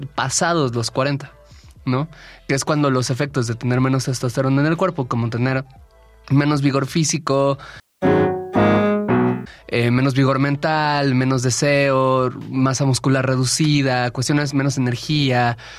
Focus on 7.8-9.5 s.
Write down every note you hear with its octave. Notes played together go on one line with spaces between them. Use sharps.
G#1 F#2 D#3 F#3 G#3
G#1 G#2 F3 G#3 A#3
B1 B2 F#3